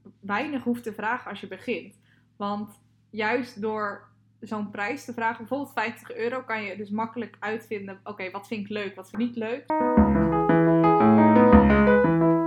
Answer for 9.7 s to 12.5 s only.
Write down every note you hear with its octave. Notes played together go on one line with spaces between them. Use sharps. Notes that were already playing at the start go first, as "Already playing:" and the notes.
Already playing: D#4
B3
C#2
E3
G#4
E3
E4
G#4
A2
D#4
B3
C#2
G#3
B4
E3
E4